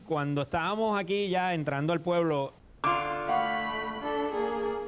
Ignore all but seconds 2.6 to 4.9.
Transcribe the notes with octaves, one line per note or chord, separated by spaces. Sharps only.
D3 F4 D6
A3 F5 F#5 B5 C#6
D4 A4
A#3 G#4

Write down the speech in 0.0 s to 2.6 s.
cuando estábamos aquí ya entrando al pueblo,